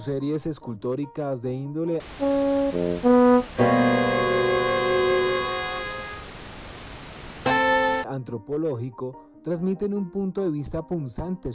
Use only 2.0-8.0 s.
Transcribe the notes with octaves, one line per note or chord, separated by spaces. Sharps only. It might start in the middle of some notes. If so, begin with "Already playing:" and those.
C#4
F2
B3
B2 G3 A#3 F#4 G#4 C5
C4 A4